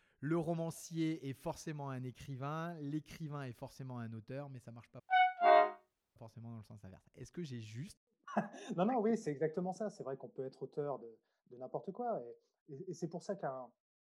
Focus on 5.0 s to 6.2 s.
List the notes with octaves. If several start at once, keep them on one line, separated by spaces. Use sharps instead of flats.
F#5
G#3 D#4 F#4 F5